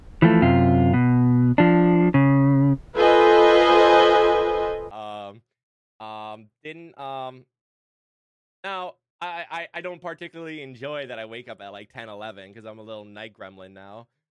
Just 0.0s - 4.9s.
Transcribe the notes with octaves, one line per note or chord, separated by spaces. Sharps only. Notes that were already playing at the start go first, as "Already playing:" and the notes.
E3 F3 A3
F#2 C3 F4
B2
F3 D4
C#3
F4 A4 B4 C5 D#5 G#5